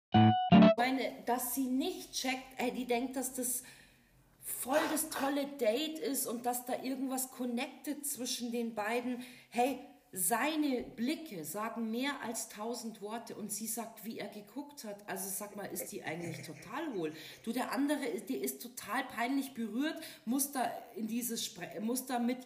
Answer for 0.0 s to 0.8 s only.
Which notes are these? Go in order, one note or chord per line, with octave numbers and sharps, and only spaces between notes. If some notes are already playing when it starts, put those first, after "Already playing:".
A2 F#5
F#3 A3 D4 F5
E5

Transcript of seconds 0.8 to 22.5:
meine, dass sie nicht checkt, ey, die denkt, dass das voll das tolle Date ist und dass da irgendwas connected zwischen den beiden. Hey, seine Blicke sagen mehr als tausend Worte und sie sagt, wie er geguckt hat. Also sag mal, ist die eigentlich total wohl? Du, der andere, der ist total peinlich berührt, muss da in dieses, muss da mit